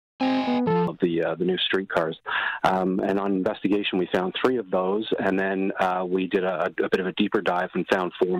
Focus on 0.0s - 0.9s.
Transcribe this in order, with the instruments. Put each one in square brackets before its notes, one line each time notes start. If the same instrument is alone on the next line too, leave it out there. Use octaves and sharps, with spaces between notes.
[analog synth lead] C4 [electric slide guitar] D#5 G5 G#5
[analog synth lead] B3
[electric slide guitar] E3 F3 [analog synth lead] A4